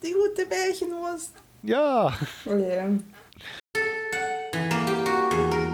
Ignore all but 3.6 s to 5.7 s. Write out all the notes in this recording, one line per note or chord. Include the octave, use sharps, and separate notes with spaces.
A4
F#5
E3
A#3
G4
F#4
E2
A#4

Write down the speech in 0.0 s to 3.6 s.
Die gute Bärchenwurst. Ja, Oh yeah.